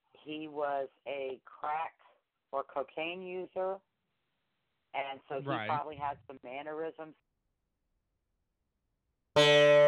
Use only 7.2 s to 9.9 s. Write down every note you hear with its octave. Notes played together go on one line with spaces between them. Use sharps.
D3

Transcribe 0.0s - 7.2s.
he was a crack or cocaine user, and so he Right. probably had some mannerisms